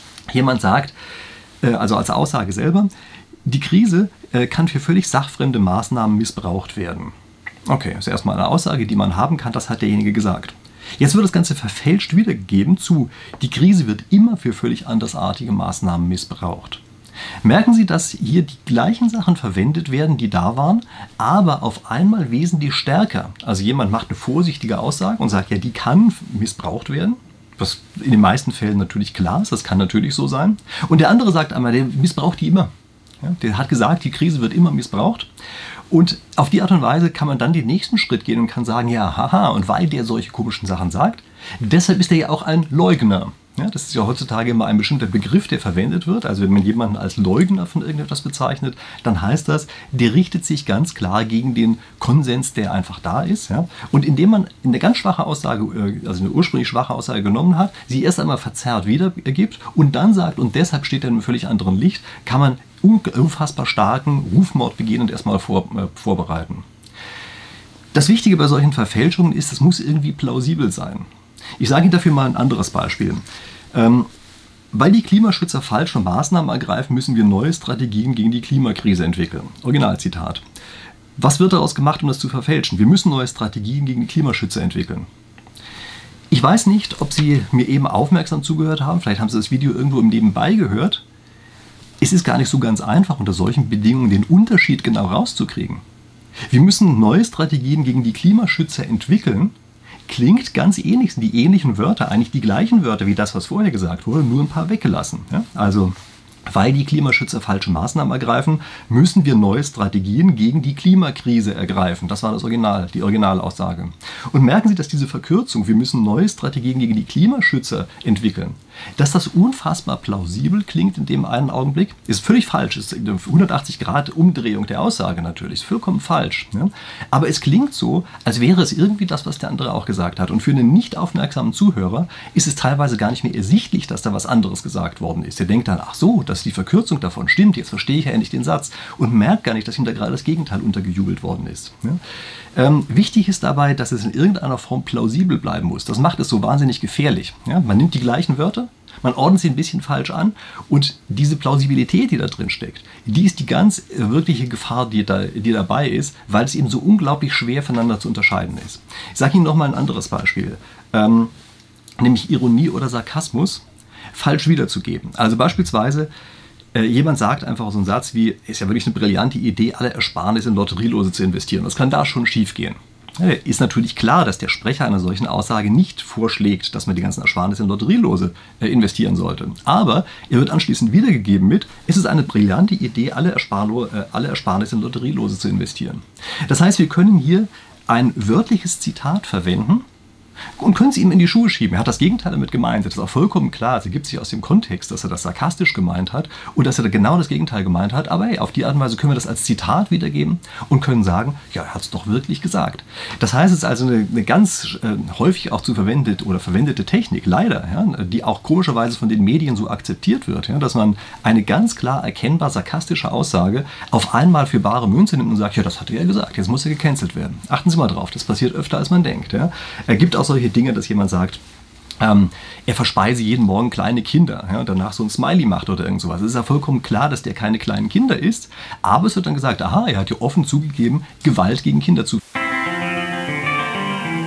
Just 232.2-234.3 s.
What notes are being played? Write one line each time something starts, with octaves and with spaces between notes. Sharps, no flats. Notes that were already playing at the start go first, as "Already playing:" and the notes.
C4 E4
C4
F3
F3
F3
C4
D3
D3 D5
A#3 C5
G3
A#3
E3